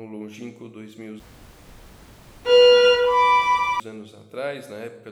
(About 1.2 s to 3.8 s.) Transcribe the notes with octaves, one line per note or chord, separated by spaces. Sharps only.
B4 F6
B5 D6